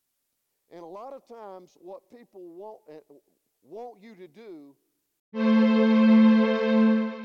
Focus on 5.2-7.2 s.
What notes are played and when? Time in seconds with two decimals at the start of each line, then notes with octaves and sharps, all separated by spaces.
5.32 A3 C5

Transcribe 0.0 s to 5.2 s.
And a lot of times, what people want, eh, want you to do